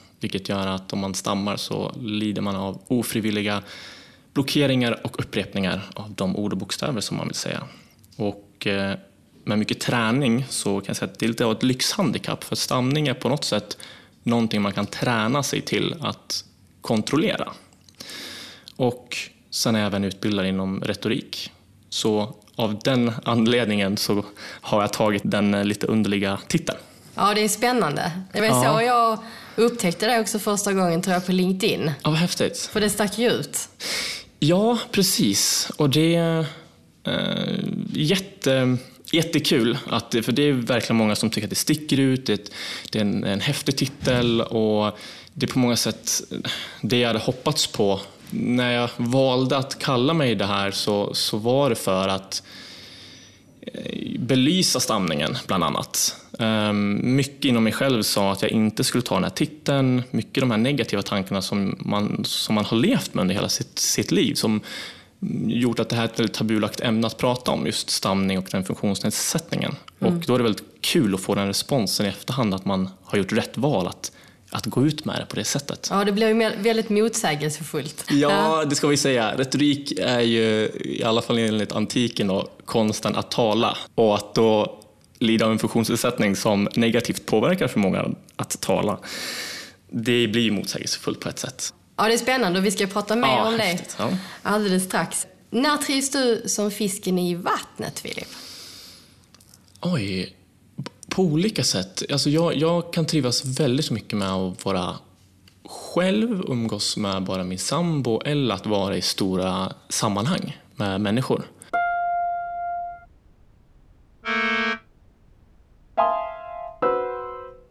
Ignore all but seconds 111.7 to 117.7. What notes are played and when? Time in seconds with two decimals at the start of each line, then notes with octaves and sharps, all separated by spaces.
111.73 F5
114.25 A3 A#3 A4 A#4
115.97 E5 F5 G#5 A5 C6 D#6
116.82 F#4 B4 C5 E6